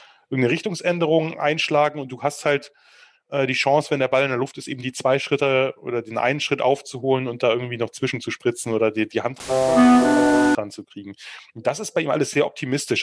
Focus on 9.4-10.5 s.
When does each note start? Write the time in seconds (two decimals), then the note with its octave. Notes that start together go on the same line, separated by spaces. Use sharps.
9.49 C3
9.66 E3
9.75 B3
9.83 C3
9.99 B2 D4
10.16 B2
10.32 B2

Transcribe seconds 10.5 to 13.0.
dran zu kriegen. Und das ist bei ihm alles sehr optimistisch.